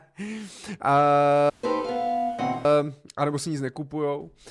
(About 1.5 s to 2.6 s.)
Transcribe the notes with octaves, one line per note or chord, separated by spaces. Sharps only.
D#4 G4 A4 B4 C5
B3 F5
B2 D3 E3 C4 D#5 F#5